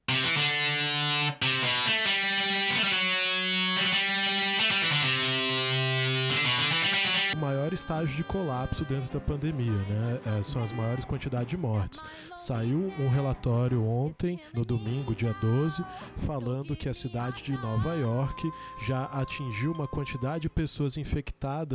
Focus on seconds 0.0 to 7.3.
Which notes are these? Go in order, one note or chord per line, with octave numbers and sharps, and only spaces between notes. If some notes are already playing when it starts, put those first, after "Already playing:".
C3
E3
D3
C3
B2
A3
G3
B3
A3
G3
F#3
G3
F#3
G3
A3
G3
E3
D3
C3
D3
B2
D3
E3
G3
G3
F#3
G3